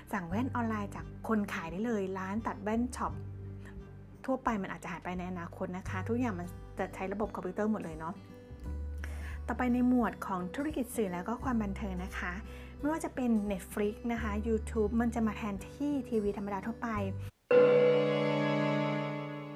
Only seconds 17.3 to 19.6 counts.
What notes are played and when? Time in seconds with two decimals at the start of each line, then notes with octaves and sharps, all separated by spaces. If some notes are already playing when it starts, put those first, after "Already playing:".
17.51 D3 G#3 B4 C#5